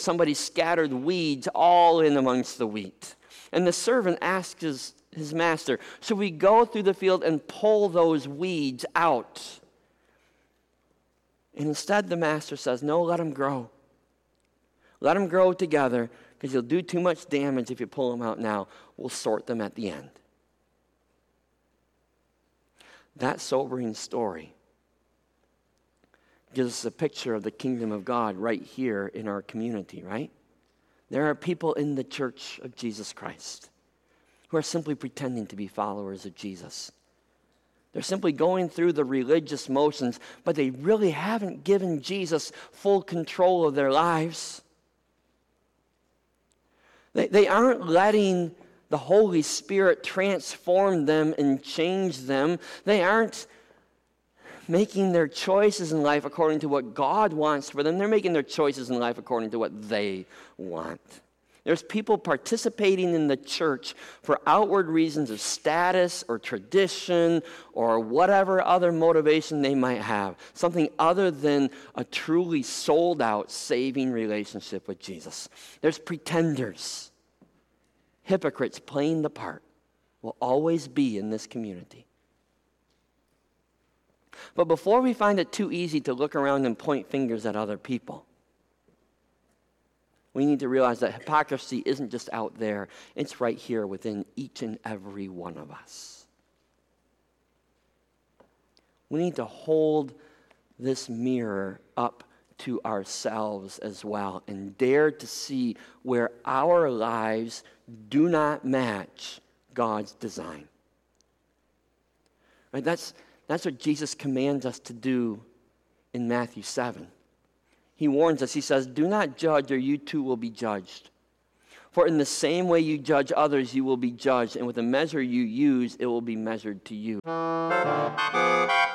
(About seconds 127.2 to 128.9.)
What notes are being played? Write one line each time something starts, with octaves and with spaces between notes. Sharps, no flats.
E3
F#3 A4 C5 F5
A#2 D3 D#3 A#3
A5 C6 C#6 D#6 F#6 G6
F3 B3 G#4 F#5 D6
F5 G5 B5 C#6 G6